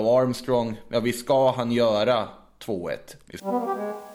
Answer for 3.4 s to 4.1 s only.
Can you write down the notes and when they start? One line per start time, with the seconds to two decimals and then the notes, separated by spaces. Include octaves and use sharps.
3.42 G3
3.50 B3
3.59 A#3
3.67 G4
3.75 G#3